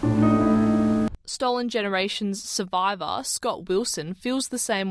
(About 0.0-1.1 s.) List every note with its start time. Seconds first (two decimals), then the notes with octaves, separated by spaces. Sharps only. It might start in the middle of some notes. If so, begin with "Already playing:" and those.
0.03 A2 D4
0.22 D#4
0.31 A3
0.41 E4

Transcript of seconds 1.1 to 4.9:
Stolen Generations survivor Scott Wilson feels the same